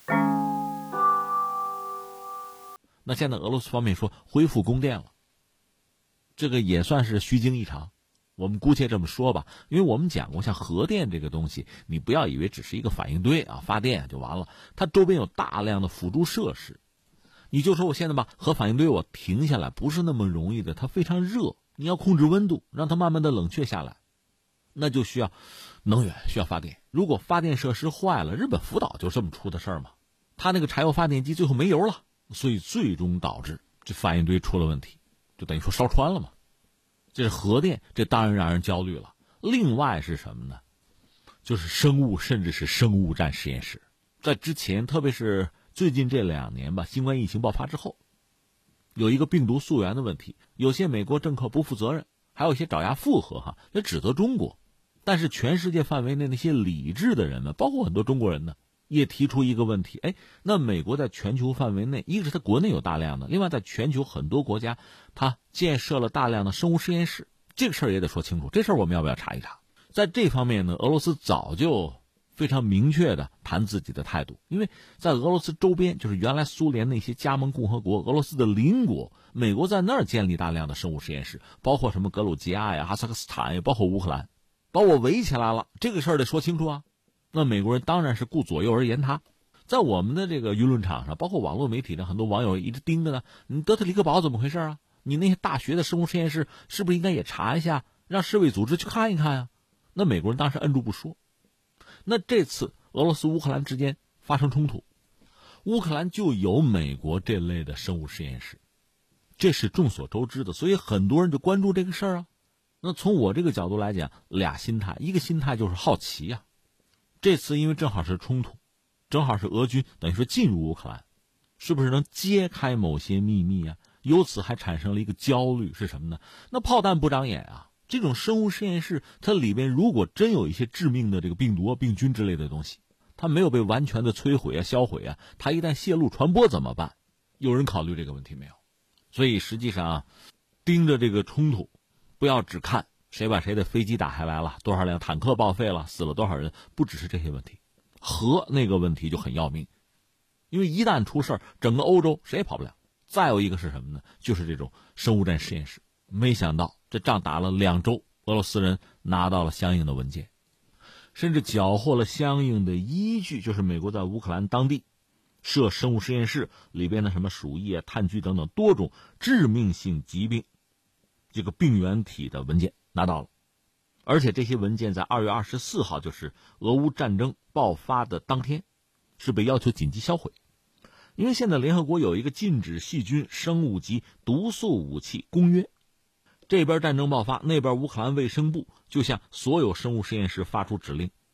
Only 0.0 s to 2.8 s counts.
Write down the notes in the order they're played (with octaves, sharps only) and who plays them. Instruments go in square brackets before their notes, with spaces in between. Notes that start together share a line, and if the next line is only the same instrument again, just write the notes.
[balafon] D#3 G#3 C#4 [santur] G#4 C5
[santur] B3 G4 D6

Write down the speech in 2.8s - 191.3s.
那现在俄罗斯方面说恢复供电了，这个也算是虚惊一场。我们姑且这么说吧，因为我们讲过，像核电这个东西，你不要以为只是一个反应堆啊，发电就完了。它周边有大量的辅助设施。你就说我现在把核反应堆我停下来，不是那么容易的。它非常热，你要控制温度，让它慢慢的冷却下来，那就需要能源，需要发电。如果发电设施坏了，日本福岛就这么出的事儿嘛。它那个柴油发电机最后没油了，所以最终导致这反应堆出了问题，就等于说烧穿了嘛。这是核电，这当然让人焦虑了。另外是什么呢？就是生物，甚至是生物战实验室。在之前，特别是最近这两年吧，新冠疫情爆发之后，有一个病毒溯源的问题，有些美国政客不负责任，还有一些爪牙附和哈，也指责中国。但是全世界范围内那些理智的人们，包括很多中国人呢。也提出一个问题，哎，那美国在全球范围内，一个是它国内有大量的，另外在全球很多国家，它建设了大量的生物实验室，这个事儿也得说清楚。这事儿我们要不要查一查？在这方面呢，俄罗斯早就非常明确的谈自己的态度，因为在俄罗斯周边，就是原来苏联那些加盟共和国，俄罗斯的邻国，美国在那儿建立大量的生物实验室，包括什么格鲁吉亚呀、哈萨克斯坦呀，包括乌克兰，把我围起来了，这个事儿得说清楚啊。那美国人当然是顾左右而言他，在我们的这个舆论场上，包括网络媒体上，很多网友一直盯着呢。你德特里克堡怎么回事啊？你那些大学的生物实验室是不是应该也查一下，让世卫组织去看一看呀？那美国人当时摁住不说。那这次俄罗斯乌克兰之间发生冲突，乌克兰就有美国这类的生物实验室，这是众所周知的，所以很多人就关注这个事儿啊。那从我这个角度来讲，俩心态，一个心态就是好奇呀。这次因为正好是冲突，正好是俄军等于说进入乌克兰，是不是能揭开某些秘密啊？由此还产生了一个焦虑是什么呢？那炮弹不长眼啊！这种生物实验室，它里边如果真有一些致命的这个病毒、病菌之类的东西，它没有被完全的摧毁啊、销毁啊，它一旦泄露传播怎么办？有人考虑这个问题没有？所以实际上啊，盯着这个冲突，不要只看。谁把谁的飞机打下来了？多少辆坦克报废了？死了多少人？不只是这些问题，核那个问题就很要命，因为一旦出事整个欧洲谁也跑不了。再有一个是什么呢？就是这种生物战实验室。没想到这仗打了两周，俄罗斯人拿到了相应的文件，甚至缴获了相应的依据，就是美国在乌克兰当地设生物实验室里边的什么鼠疫啊、炭疽等等多种致命性疾病这个病原体的文件。拿到了，而且这些文件在二月二十四号，就是俄乌战争爆发的当天，是被要求紧急销毁。因为现在联合国有一个禁止细菌、生物及毒素武器公约，这边战争爆发，那边乌克兰卫生部就向所有生物实验室发出指令，